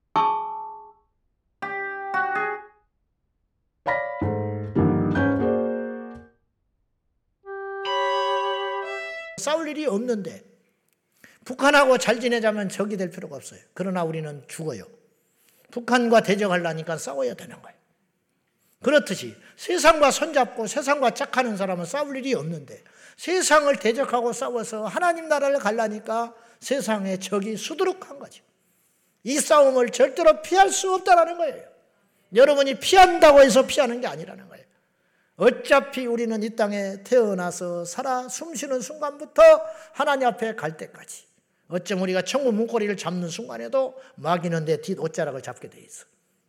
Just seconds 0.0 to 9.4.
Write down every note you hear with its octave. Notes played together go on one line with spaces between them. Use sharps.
G#4 G#5 A5 C#6 D6 E6
G4
F#4
G#4
C#5 D5 F5 B5 A#6 B6
G#2 A3
A#1 G2 D3 D#3 G3 A#3
G#2 C#4 B4 G6
A#3 F#4 G#4 C5 D5
G4
C#5 B5
E5